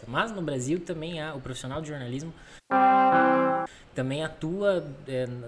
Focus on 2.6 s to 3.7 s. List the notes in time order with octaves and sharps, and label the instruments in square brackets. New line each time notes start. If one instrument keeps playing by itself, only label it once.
[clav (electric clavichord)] G3 [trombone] C4
[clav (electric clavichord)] E3 [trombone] C4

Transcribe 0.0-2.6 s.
Mas no Brasil também há, o profissional de jornalismo